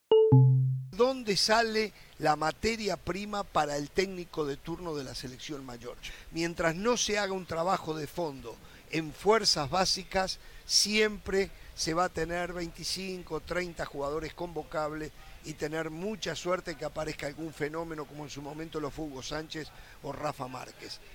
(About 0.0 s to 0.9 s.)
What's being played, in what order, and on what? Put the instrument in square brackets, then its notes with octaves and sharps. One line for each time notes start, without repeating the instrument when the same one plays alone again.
[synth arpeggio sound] A4
C3